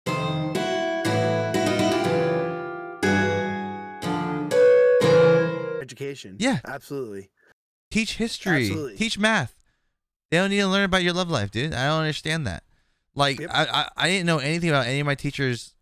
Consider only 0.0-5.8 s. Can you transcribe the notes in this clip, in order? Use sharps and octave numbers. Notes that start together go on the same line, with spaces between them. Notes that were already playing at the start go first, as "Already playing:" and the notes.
F2 C3 D#3 C5
E4 F#4
A2 E3 E4 F#4
E4 F#4
D#4 F4
E4 F#4
F4 G4
F#2 C#3 E3
G2 E3 F#4 G#4
D#2 D3 F3
B4 C#5
F#2 C#3 E3 A#4 C5